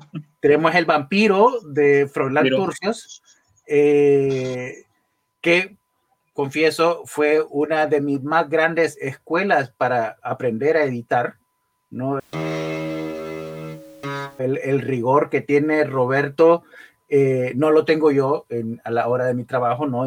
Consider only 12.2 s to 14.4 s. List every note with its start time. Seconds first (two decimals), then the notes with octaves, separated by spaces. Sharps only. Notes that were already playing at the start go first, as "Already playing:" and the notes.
12.33 D#2
14.03 C#3